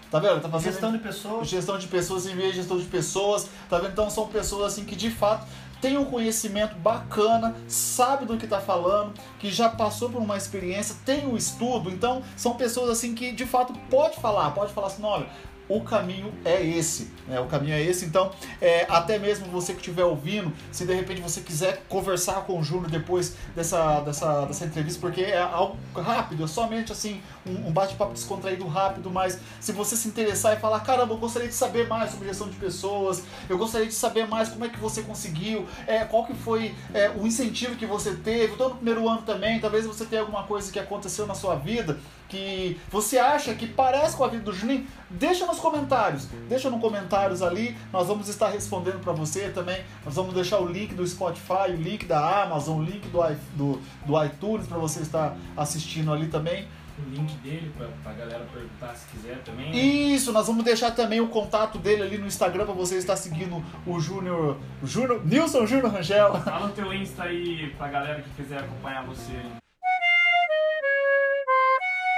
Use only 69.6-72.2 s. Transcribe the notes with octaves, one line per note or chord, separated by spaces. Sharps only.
F#5
F5
D#5
C#5
C5
F#5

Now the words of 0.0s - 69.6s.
tá vendo? Tá fazendo Gestão de pessoas. gestão de pessoas em vez de gestão de pessoas, tá vendo? Então são pessoas assim que de fato têm um conhecimento bacana, sabe do que tá falando, que já passou por uma experiência, tem um estudo, então são pessoas assim que de fato pode falar, pode falar assim, olha, o caminho é esse, né? O caminho é esse. Então, é, até mesmo você que estiver ouvindo, se de repente você quiser conversar com o Júnior depois dessa, dessa, dessa entrevista, porque é algo rápido, é somente assim um, um bate-papo descontraído rápido, mas se você se interessar e falar, caramba, eu gostaria de saber mais sobre gestão de pessoas, eu gostaria de saber mais como é que você conseguiu, é, qual que foi é, o incentivo que você teve, todo no primeiro ano também, talvez você tenha alguma coisa que aconteceu na sua vida que você acha que parece com a vida do Juninho, deixa nos comentários. Deixa nos comentários ali, nós vamos estar respondendo para você também. Nós vamos deixar o link do Spotify, o link da Amazon, o link do, do, do iTunes para você estar assistindo ali também o link dele pra, pra galera perguntar se quiser também. Né? Isso, nós vamos deixar também o contato dele ali no Instagram pra você estar seguindo o Júnior. Júnior. Nilson Júnior Rangel. Fala o teu Insta aí pra galera que quiser acompanhar você.